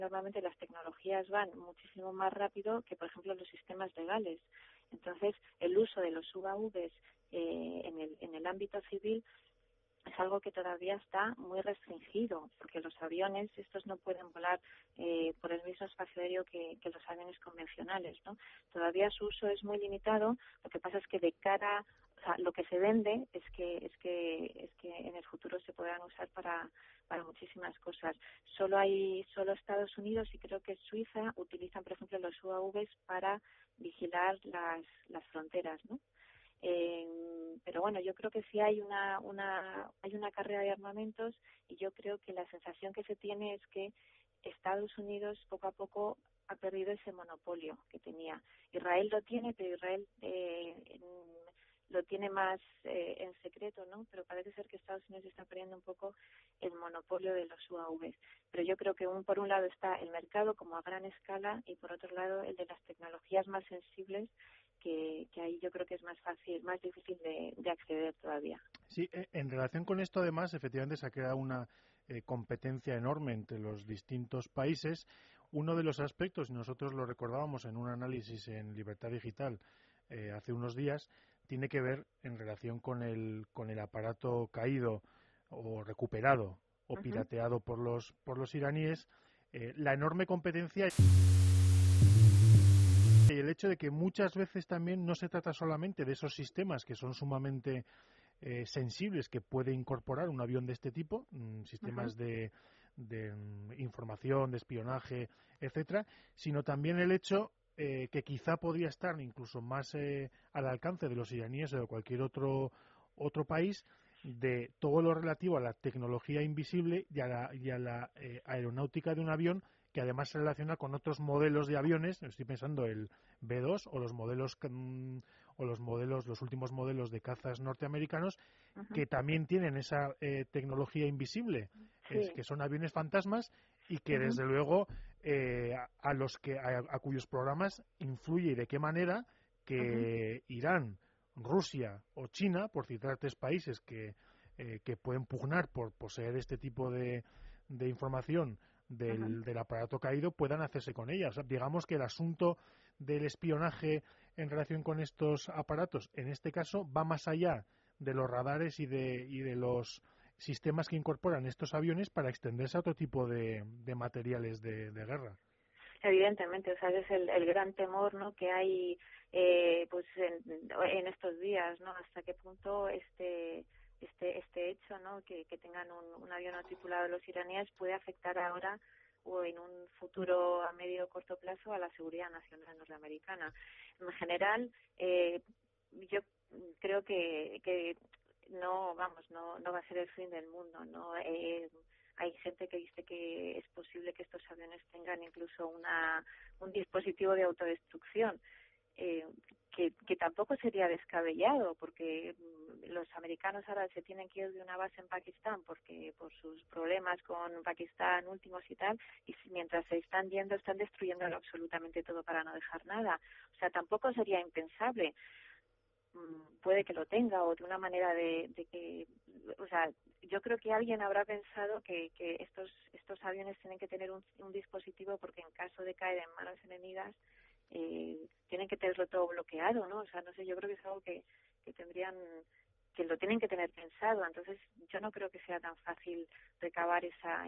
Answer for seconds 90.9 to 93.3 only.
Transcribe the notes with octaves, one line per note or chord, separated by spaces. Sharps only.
F#2
G2
A2
G2
A2
G2
F#2
G2
A2